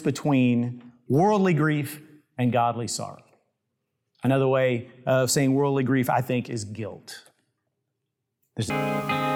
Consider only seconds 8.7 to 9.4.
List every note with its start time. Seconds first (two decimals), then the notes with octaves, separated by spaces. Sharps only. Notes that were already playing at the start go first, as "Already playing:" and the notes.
Already playing: D3 G#3 C4 G#4
9.09 D3 G#3 C4 G#4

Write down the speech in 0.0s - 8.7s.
between worldly grief and godly sorrow. Another way of saying worldly grief, I think, is guilt. There's